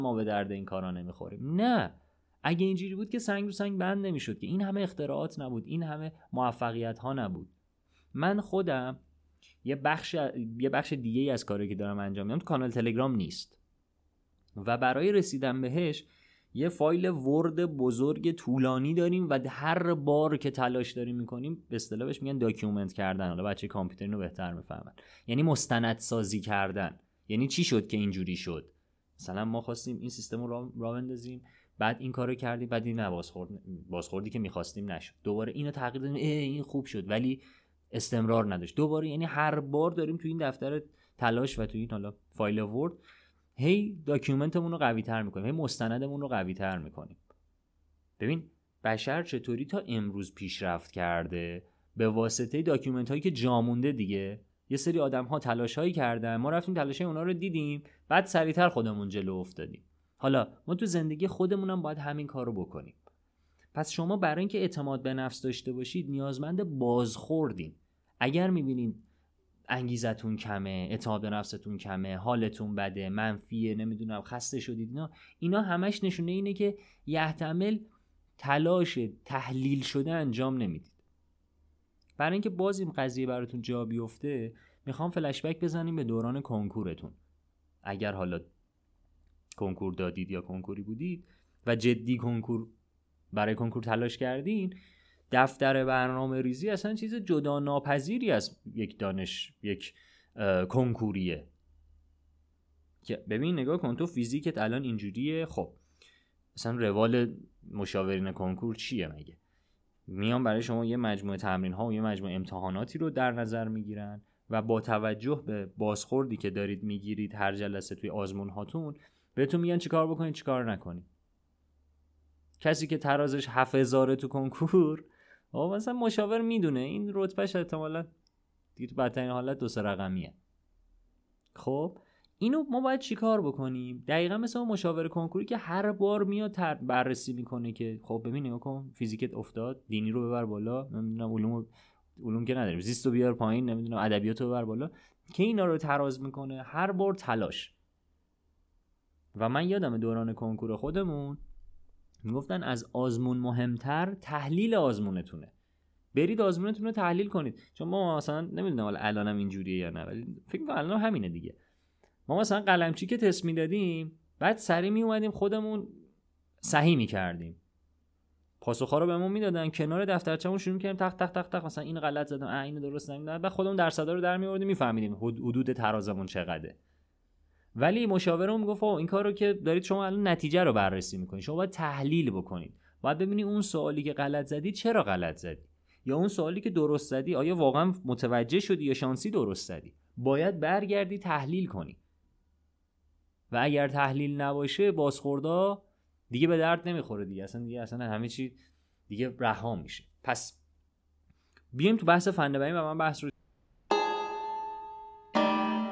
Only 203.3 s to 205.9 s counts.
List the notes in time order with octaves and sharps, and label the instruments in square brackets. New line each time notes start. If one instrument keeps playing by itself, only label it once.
[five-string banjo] G#4 [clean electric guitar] A5
[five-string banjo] D#3 G3 [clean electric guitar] A3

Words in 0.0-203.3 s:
ما به درد این کارا نمی‌خوریم. نه. اگه اینجوری بود که سنگ رو سنگ بند نمی‌شد که. این همه اختراعات نبود این همه موفقیت ها نبود. من خودم یه بخش یه بخش دیگه از کاری که دارم انجام میدم کانال تلگرام نیست. و برای رسیدن بهش یه فایل Word بزرگ طولانی داریم و هر بار که تلاش داریم می‌کنیم به اصطلاح بهش میگن document کردن. حالا بچه کامپیوتر رو بهتر می‌فهمن. یعنی مستند سازی کردن. یعنی چی شد که اینجوری شد؟ مثلا ما خواستیم این سیستم رو راه بندازیم بعد این کارو کردیم بعد این بازخورد بازخوردی که می‌خواستیم نشد. دوباره اینو تغییر دادیم این خوب شد ولی استمرار نداشت. دوباره یعنی هر بار داریم تو این دفتر تلاش و تو این حالا فایل Word هی document مون رو قوی تر می‌کنیم هی مستندمون رو قوی تر می‌کنیم. ببین بشر چطوری تا امروز پیشرفت کرده؟ به واسطه document هایی که جامونده دیگه. یه سری آدم ها تلاش هایی کردن ما رفتیم تلاش اونا رو دیدیم بعد سریعتر خودمون جلو افتادیم. حالا ما تو زندگی خودمونم باید همین کار رو بکنیم. پس شما برای اینکه اعتماد به نفس داشته باشید نیازمند بازخوردین. اگر می‌بینید انگیزتون کمه اعتماد به نفستون کمه حالتون بده منفیه نمی‌دونم خسته شدید اینا. اینا همش نشونه اینه که یحتمل تلاش تحلیل شده انجام نمی‌دید. برای اینکه باز این قضیه براتون جا بیفته می‌خوام فلشبک بزنیم به دوران کنکورتون. اگر حالا کنکور دادید یا کنکوری بودید و جدی کنکور برای کنکور تلاش کردین دفتر برنامه ریزی اصلا چیز جدا ناپذیری از یک دانش یک کنکوریه. که ببین نگاه کن تو فیزیکت الان اینجوریه. خب مثلا روال مشاورین کنکور چیه مگه؟ میان برای شما یه مجموعه تمرین ها و یه مجموعه امتحاناتی رو در نظر می‌گیرن و با توجه به بازخوردی که دارید می‌گیرید هر جلسه توی آزمون هاتون بهتون میگن چیکار بکنید چیکار نکنید. کسی که ترازش 7000 تو کنکور آقا مثلا مشاور می‌دونه. این رتبهش احتمالا دیگه تو بدترین حالت دو سه رقمیه. خب اینو ما باید چیکار بکنیم؟ دقیقا مثل مشاور کنکوری که هر بار میاد بررسی می‌کنه که خب ببین نگاه کن فیزیکت افتاد دینی رو ببر بالا نمی‌دونم علوم علوم که نداریم زیست رو بیار پایین نمی‌دونم ادبیات رو ببر بالا. که اینا رو تراز می‌کنه هر بار تلاش. و من یادم دوران کنکور خودمون می‌گفتن از آزمون مهمتر تحلیل آزمونتونه. برید آزمونتون رو تحلیل کنید. چون ما مثلا نمی‌دونم حالا الانم اینجوریه یا نه ولی فکر کنم الان همینه دیگه. ما مثلا قلمچی که تست می‌دادیم بعد سری می اومدیم خودمون صحیح می‌کردیم. پاسخ رو بهمون می‌دادن کنار دفترچمون شروع کردیم تق تق تق تق مثلا این غلط زدم اینو درست نمی‌دونم. بعد خودمون درصدا رو در میآوردیم میفهمیدیم حدود ترازمون چقدره. ولی مشاورمون می‌گفت این کار رو که دارید شما الان نتیجه رو بررسی می‌کنید. شما باید تحلیل بکنید. باید ببینید اون سوالی که غلط زدی چرا غلط زدی؟ یا اون سوالی که درست زدی آیا واقعا متوجه شدی یا شانسی درست زدی؟ باید برگردی تحلیل کنی. و اگر تحلیل نباشه بازخوردا دیگه به درد نمی‌خوره دیگه. اصلا دیگه اصلا همه چی دیگه رها میشه. پس بیایم تو بحث فن و من بحث رو